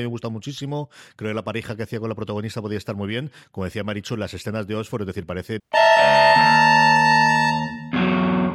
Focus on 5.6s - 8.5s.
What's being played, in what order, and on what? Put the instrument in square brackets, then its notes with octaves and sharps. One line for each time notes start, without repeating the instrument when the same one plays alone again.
[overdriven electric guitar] D#5 E5 [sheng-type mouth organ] A5 A#5
[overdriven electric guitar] D5 E5
D#2
E2 F#3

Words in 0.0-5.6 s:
a mí me gusta muchísimo. Creo que la pareja que hacía con la protagonista podía estar muy bien. Como decía Maricho, las escenas de Oxford, es decir, parece